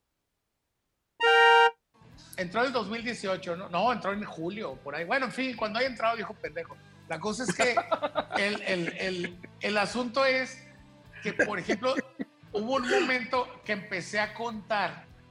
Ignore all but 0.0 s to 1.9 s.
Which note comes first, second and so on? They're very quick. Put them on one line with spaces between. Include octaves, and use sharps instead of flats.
A#5 A#4 G5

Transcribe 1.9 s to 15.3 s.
Entró en el 2018, ¿no? No, entró en julio, por ahí. Bueno, en fin, cuando haya entrado, dijo pendejo. La cosa es que el, el- el- el asunto es que, por ejemplo, hubo un momento que empecé a contar